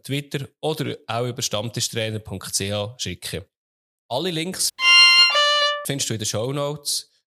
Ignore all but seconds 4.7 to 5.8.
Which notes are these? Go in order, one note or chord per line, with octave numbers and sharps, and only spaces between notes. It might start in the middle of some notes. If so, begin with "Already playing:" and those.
C6 F6
D5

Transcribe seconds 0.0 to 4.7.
Twitter oder auch über stammtischtrainer.ch schicken. Alle Links